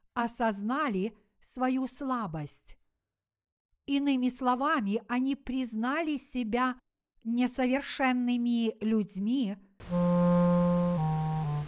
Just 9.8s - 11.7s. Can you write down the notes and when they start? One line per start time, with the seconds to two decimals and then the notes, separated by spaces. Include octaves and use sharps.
9.88 F3
10.98 D#3
11.45 D3